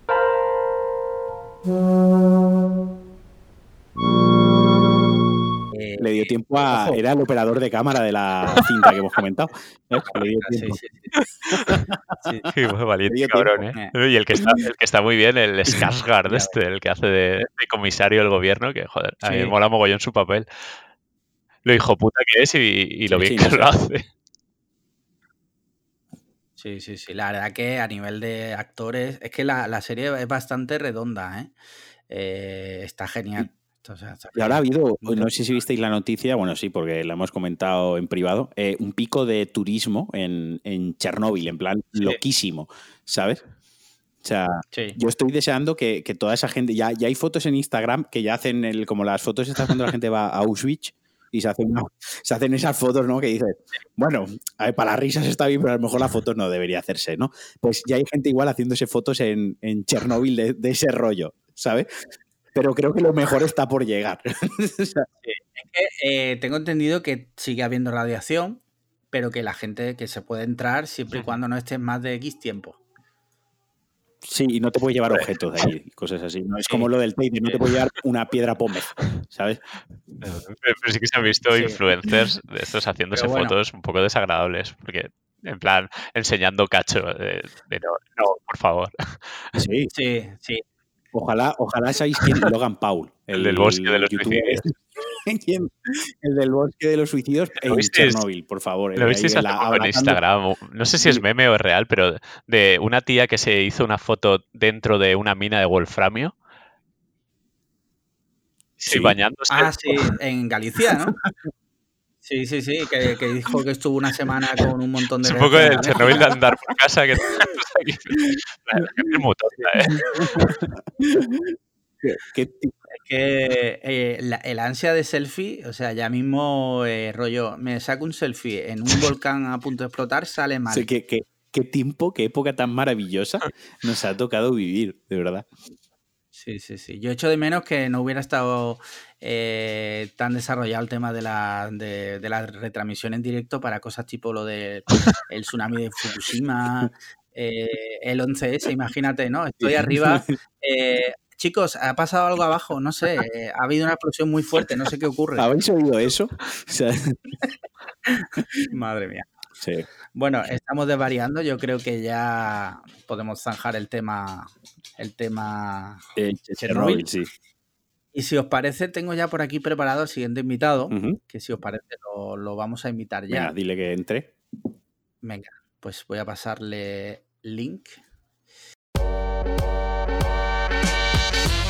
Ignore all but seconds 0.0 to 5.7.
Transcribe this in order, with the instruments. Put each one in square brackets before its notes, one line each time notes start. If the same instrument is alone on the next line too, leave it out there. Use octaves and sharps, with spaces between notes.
[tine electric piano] A#4 C5 F5 A5 B5
[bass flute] F#3
[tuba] A#1 [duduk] G3 [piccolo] C#6